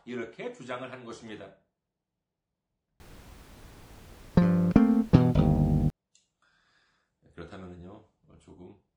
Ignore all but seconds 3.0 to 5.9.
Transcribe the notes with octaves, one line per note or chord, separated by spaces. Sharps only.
G2 F3
A3 A#3 C4
G2 B2 E3
G1 D#2